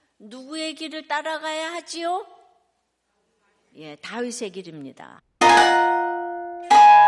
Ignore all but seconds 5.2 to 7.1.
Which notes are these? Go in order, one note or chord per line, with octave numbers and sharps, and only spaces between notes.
F4 B4 D#5 A#5
G#5
F#5 A#5
G#4 D#5 G#5 B5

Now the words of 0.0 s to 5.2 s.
누구의 길을 따라가야 하지요? 예, 다윗의 길입니다.